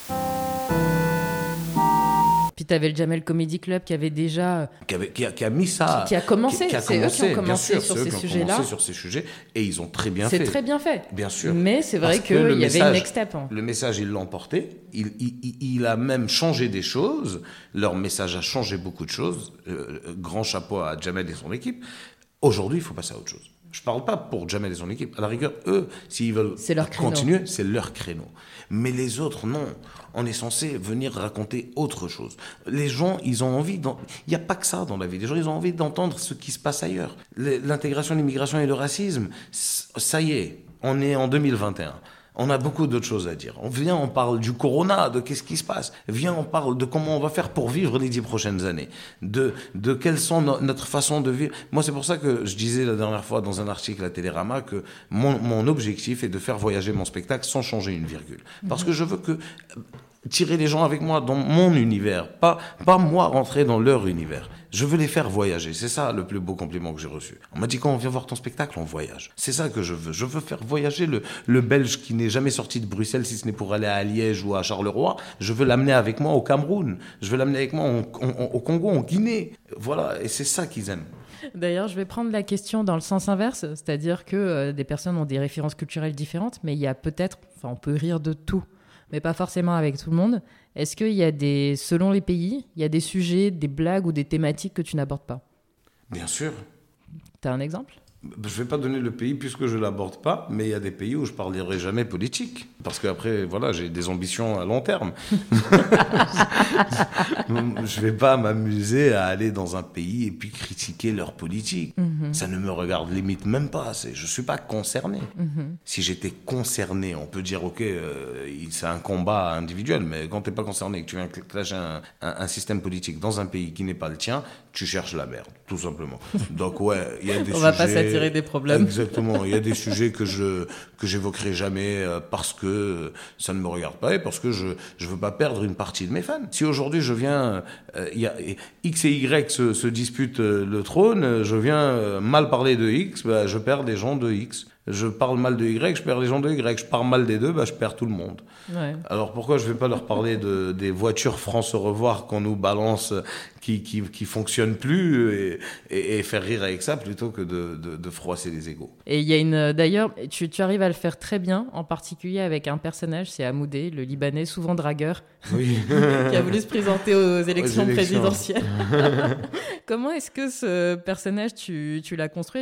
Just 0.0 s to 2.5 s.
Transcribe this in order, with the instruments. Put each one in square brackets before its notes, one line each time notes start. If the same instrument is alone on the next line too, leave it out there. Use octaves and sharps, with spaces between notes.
[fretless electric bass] E2 G2 [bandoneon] C4
[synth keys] A#1 E3 [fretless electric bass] G2 D3 [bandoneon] B4 A5
[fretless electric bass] D#3 A3 D4 [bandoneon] G4 [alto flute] A#5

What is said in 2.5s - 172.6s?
Puis tu avais le Jamel Comedy Club qui avait déjà. Euh, qui, avait, qui, a, mis ça. Qui, a commencé. C'est eux qui ont commencé sur ces sujets-là. sur ces sujets. Et ils ont très bien fait. C'est très bien fait. Bien sûr. Mais c'est vrai qu'il y avait une next step. Hein. Le message, ils l'ont porté. Il, il, il, a même changé des choses. Leur message a changé beaucoup de choses. Euh, grand chapeau à Jamel et son équipe. Aujourd'hui, il faut passer à autre chose. Je ne parle pas pour Jamel et son équipe. À la rigueur, eux, s'ils veulent continuer, c'est leur créneau. Mais les autres, non. On est censé venir raconter autre chose. Les gens, ils ont envie. Il n'y a pas que ça dans la vie. Les gens, ils ont envie d'entendre ce qui se passe ailleurs. L'intégration, l'immigration et le racisme, ça y est, on est en 2021. On a beaucoup d'autres choses à dire. On vient, on parle du corona, de qu'est-ce qui se passe. Viens, on parle de comment on va faire pour vivre les dix prochaines années. De, de quelles sont notre façon de vivre. Moi, c'est pour ça que je disais la dernière fois dans un article à Télérama que mon, mon objectif est de faire voyager mon spectacle sans changer une virgule. Parce que je veux que tirer les gens avec moi dans mon univers, pas, pas moi rentrer dans leur univers. Je veux les faire voyager. C'est ça le plus beau compliment que j'ai reçu. On m'a dit quand on vient voir ton spectacle, on voyage. C'est ça que je veux. Je veux faire voyager le, le Belge qui n'est jamais sorti de Bruxelles, si ce n'est pour aller à Liège ou à Charleroi. Je veux l'amener avec moi au Cameroun. Je veux l'amener avec moi au Congo, en Guinée. Voilà, et c'est ça qu'ils aiment. D'ailleurs, je vais prendre la question dans le sens inverse, c'est-à-dire que euh, des personnes ont des références culturelles différentes, mais il y a peut-être, enfin, on peut rire de tout mais pas forcément avec tout le monde. Est-ce qu'il y a des, selon les pays, il y a des sujets, des blagues ou des thématiques que tu n'abordes pas? Bien sûr. Tu as un exemple? Je ne vais pas donner le pays puisque je ne l'aborde pas, mais il y a des pays où je ne parlerai jamais politique. Parce qu'après, voilà, j'ai des ambitions à long terme. je ne vais pas m'amuser à aller dans un pays et puis critiquer leur politique. Mhm. Ça ne me regarde limite même pas. Je ne suis pas concerné. Mhm. Si j'étais concerné, on peut dire, OK, euh, c'est un combat individuel, mais quand tu n'es pas concerné et que tu viens clasher un, un, système politique dans un pays qui n'est pas le tien, tu cherches la merde, tout simplement. Donc, ouais, il y a des sujets tirer des problèmes. Exactement. Il y a des sujets que je que j'évoquerai jamais euh, parce que ça ne me regarde pas et parce que je je veux pas perdre une partie de mes fans. Si aujourd'hui je viens, euh, il y a X et Y se, se disputent euh, le trône, je viens mal parler de X, bah, je perds des gens de X. Je parle mal de Y, je perds les gens de Y. Je parle mal des deux, bah, je perds tout le monde. Alors pourquoi je vais pas leur parler de, des voitures France au revoir qu'on nous balance, qui, qui, qui fonctionnent plus et, et, faire rire avec ça plutôt que de, de, froisser les égaux. Et il y a une, d'ailleurs, tu, tu, arrives à le faire très bien, en particulier avec un personnage, c'est Amoudé, le Libanais, souvent dragueur, oui. qui a voulu se présenter aux élections, présidentielles. Comment est-ce que ce personnage, tu, tu l'as construit?